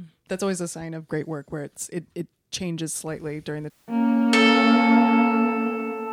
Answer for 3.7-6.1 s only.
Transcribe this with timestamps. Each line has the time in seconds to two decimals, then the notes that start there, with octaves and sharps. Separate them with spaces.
3.90 A#3 C#4
4.33 A4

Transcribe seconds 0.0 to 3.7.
That's always a sign of great work where it's it, it changes slightly during the